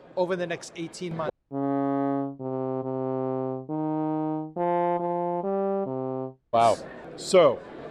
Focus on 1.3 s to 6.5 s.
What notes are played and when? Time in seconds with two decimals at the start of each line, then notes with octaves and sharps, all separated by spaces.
1.53 C#3
2.40 C3
2.83 C3
3.70 D#3
4.56 F3
5.00 F3
5.44 G3
5.86 C3